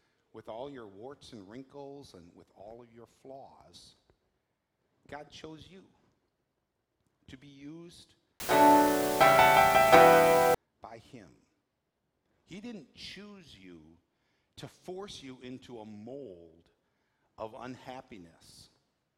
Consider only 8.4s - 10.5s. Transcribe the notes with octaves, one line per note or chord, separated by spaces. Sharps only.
B2 F#3 A3 D4
E2 C#3 G3 C#4 E5 G5
F#5 A5
E5 G5
E5 G5
G2 E3 B3 F#4 B4 E5 G5